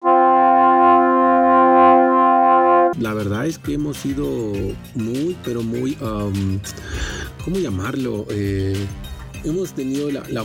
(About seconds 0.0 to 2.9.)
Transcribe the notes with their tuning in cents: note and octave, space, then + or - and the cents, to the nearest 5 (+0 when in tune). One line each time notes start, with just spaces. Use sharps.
C4 +0 F4 +0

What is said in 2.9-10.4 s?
la verdad es que hemos sido muy, pero muy, um, ¿cómo llamarlo? Eh, hemos tenido la,